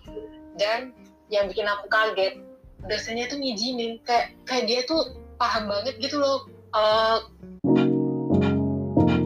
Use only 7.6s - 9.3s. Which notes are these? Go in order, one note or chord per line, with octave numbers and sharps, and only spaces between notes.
C#3 F#3 A#3 D#4
F#2 C#3 G#3
F2 C3 F3 A#3 D#4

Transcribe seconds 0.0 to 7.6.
dan yang bikin aku kaget dosennya tuh ngizinin kayak kayak dia tuh paham banget gitu loh eh,